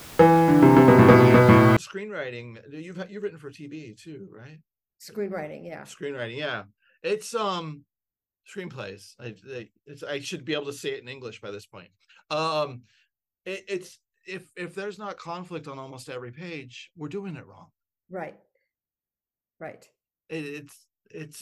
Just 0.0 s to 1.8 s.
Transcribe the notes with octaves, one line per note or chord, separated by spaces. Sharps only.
E3
D3
C3
C3
B2
A2
B2
B2
A2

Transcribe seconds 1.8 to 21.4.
screenwriting, you've you've written for TV too, right? screenwriting. Yeah. screenwriting yeah it's um screenplays I, I it's i should be able to say it in english by this point um it, it's if if there's not conflict on almost every page we're doing it wrong Right. Right. it, it's it's